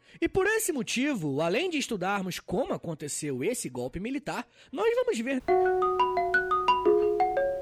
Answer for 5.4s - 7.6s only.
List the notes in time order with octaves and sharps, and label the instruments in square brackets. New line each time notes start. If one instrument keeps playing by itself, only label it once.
[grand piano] F#4 [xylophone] F5
[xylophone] F#6
D#6
B5
F5
F#6
D#6
B5
[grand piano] F4 [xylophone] G#4
[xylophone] G#4
F#5
C#5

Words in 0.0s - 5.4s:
E por esse motivo, além de estudarmos como aconteceu esse golpe militar, nós vamos ver